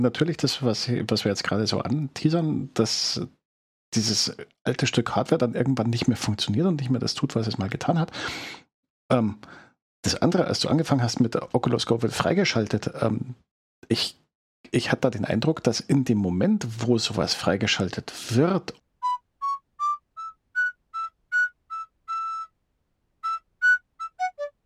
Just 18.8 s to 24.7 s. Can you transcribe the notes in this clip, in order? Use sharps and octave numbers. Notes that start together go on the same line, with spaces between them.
B5
C#6
D6
E6
F#6
E6
F#6
E6
E6
E6
F#6
E6
F#5
D5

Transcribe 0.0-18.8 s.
natürlich das, was, was wir jetzt gerade so anteasern, dass dieses alte Stück Hardware dann irgendwann nicht mehr funktioniert und nicht mehr das tut, was es mal getan hat. Ähm, das andere, als du angefangen hast mit der Oculus Go wird freigeschaltet, ähm, ich, ich hatte da den Eindruck, dass in dem Moment, wo sowas freigeschaltet wird